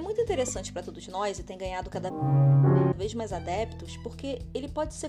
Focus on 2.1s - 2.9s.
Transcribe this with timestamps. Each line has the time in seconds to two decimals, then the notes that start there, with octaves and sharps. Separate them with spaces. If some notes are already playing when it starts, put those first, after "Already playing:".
Already playing: D#3 G3 C4
2.20 C#3
2.63 C3 F3 G#3 C#4 F#4